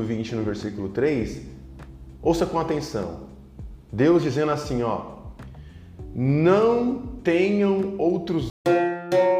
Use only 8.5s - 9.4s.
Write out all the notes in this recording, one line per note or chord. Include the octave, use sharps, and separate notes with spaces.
F3
F#3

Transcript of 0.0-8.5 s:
20, no versículo 3, ouça com atenção. Deus dizendo assim, ó: Não tenham outros